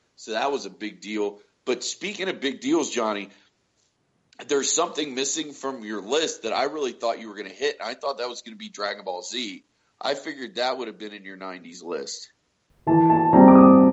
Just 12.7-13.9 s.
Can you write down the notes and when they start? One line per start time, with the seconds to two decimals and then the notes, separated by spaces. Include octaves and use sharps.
12.87 E3 A5
13.10 A5
13.33 G3 C4 A#5
13.48 D6
13.55 D#6